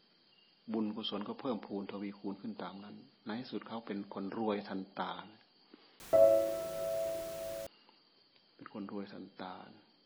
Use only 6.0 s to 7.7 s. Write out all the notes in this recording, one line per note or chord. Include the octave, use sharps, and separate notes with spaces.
C#5 E5